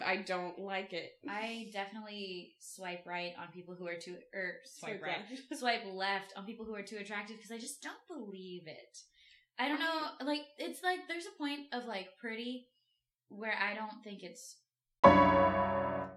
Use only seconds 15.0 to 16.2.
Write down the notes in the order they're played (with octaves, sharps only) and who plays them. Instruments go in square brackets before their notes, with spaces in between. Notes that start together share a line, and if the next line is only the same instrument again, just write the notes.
[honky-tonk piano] C2 F#2 D4 C#5 F5 B5